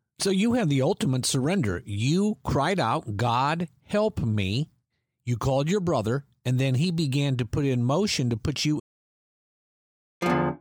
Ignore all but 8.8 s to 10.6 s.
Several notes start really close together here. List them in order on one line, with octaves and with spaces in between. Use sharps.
F3 E2 D3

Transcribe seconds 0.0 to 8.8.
So you had the ultimate surrender. You cried out, God, help me. You called your brother, and then he began to put in motion to put you